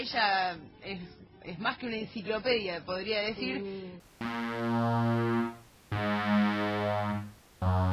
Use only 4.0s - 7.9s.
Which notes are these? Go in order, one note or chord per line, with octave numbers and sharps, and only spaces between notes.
A#2
G#2
F#2